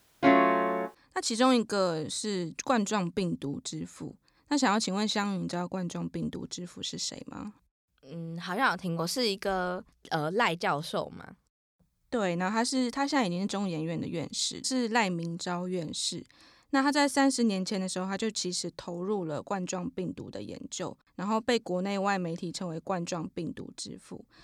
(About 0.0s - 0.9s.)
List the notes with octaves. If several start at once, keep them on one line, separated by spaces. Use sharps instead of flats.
F#3 A3 C#4 F4